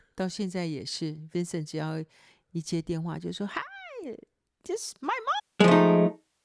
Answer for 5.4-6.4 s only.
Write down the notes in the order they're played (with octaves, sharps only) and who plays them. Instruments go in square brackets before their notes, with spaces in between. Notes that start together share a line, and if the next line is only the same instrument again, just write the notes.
[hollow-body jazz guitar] G#3
F3
A3
D#4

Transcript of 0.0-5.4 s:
到现在也是，Vincent 只要 一接电话就说 Hi，this my